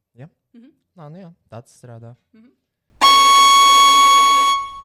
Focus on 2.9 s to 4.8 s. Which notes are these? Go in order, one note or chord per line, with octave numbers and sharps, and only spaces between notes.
C#6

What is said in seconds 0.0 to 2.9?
Jā? Mm -hmm. Nā, nu jā, tāds strādā. Mm -hmm.